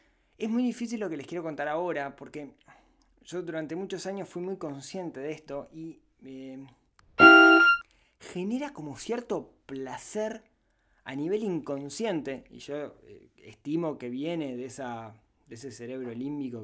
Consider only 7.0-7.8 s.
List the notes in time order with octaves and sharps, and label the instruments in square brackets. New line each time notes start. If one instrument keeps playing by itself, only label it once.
[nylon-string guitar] E4 G4 F5 [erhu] F6